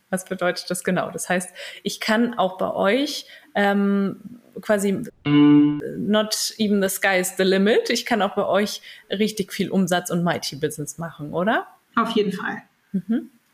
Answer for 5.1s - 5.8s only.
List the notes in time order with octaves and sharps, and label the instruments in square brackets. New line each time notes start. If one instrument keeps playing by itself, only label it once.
[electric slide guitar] D3